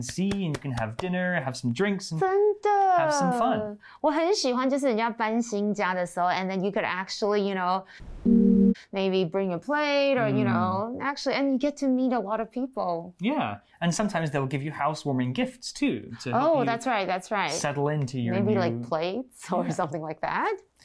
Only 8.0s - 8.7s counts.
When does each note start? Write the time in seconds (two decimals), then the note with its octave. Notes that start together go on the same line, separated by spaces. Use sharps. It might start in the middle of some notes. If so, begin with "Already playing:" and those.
8.25 G3 A#3